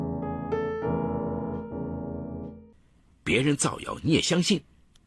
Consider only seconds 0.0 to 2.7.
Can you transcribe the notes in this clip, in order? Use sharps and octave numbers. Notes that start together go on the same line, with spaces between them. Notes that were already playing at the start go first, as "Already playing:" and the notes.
Already playing: F1 E2 C#3 E3
G#4
A4
F1 E2 C#3 E3 A#4
F1 E2 C#3 E3